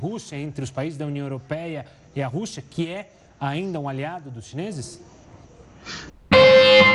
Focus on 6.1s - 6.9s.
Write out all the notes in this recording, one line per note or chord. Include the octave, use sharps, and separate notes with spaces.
G#2 C5